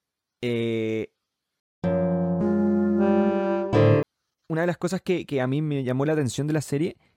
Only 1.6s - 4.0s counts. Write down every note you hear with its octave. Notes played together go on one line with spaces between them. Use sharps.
F#2 F3
G#3 F4
G3
A2 D3 D#3 G3 E4 C5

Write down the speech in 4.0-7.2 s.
una de las cosas que, a mí me llamó la atención de la serie,